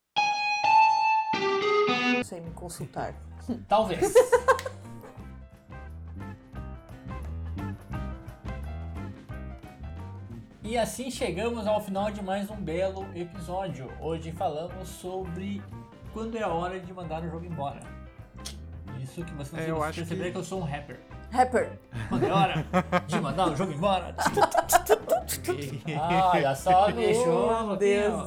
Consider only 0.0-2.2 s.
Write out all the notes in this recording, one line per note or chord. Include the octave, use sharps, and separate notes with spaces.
G#5
A5
G4
G#4
B3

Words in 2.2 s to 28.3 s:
sem me consultar. Talvez. E assim chegamos ao final de mais um belo episódio. Hoje falamos sobre quando é a hora de mandar o jogo embora. Isso que você não É, acho perceberam que- que... eu sou um rapper. Rapper! Quando é hora de mandar o jogo embora. ah, olha só, bicho. Meu um Deus